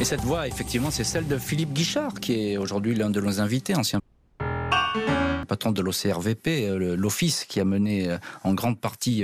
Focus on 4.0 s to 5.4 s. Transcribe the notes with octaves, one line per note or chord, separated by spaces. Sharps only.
E1
F#5 C#6 D6 G6 E7 F7
A3
E2 C#4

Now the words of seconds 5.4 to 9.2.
patron de l'OCRVP, euh, l'office qui a mené euh, en grande partie